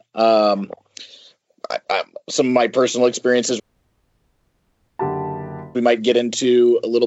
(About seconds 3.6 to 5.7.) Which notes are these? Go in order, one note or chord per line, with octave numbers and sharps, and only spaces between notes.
F#1 D3 G4 A5